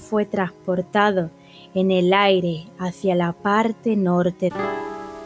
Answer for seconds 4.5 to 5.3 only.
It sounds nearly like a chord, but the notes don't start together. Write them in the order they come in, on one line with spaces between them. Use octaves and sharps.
D4 G3 G#4 E4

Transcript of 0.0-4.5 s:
fue transportado en el aire hacia la parte norte